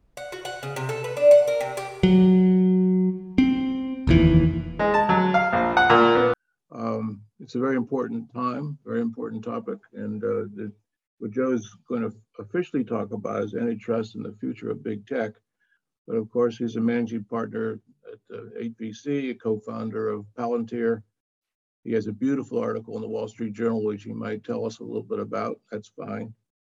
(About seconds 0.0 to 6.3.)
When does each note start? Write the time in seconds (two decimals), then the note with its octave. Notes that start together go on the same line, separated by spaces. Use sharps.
0.17 F#5
0.32 F#4
0.45 F#5
0.63 C#3
0.76 C3
0.89 A4
1.04 B4
1.17 D4
1.31 F#5
1.47 A#4
1.61 C3
1.77 G4
2.03 F#3
3.38 C4
4.07 F1 D#2 E3
4.79 G#3
4.94 A5
5.09 F#3
5.34 F5
5.53 A#1
5.77 F#5
5.90 A#2
6.15 B3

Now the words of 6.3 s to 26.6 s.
Um, it's a very important time, very important topic, and uh, the, what Joe is going to officially talk about is antitrust and the future of big tech. But of course, he's a managing partner at uh, 8VC, a co-founder of Palantir, he has a beautiful article in the Wall Street Journal, which he might tell us a little bit about. That's fine.